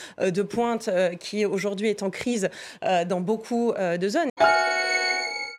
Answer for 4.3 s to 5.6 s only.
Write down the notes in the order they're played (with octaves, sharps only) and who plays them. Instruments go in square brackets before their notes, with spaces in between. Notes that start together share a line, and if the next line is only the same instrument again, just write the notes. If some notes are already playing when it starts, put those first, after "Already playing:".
[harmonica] F#4 [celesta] E5 [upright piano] G#5 F6 [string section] C#7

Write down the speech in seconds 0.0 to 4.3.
de pointe qui aujourd'hui est en crise dans beaucoup de zones.